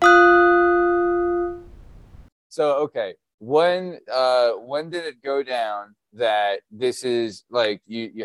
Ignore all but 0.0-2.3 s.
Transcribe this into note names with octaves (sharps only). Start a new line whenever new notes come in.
F4 F5 D#6 F#6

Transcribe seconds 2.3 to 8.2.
So okay, when uh when did it go down that this is like you you